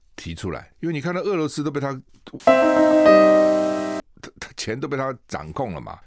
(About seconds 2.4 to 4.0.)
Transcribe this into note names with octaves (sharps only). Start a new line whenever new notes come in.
C4 E5
D#4
D#4
D#4
G3 D#5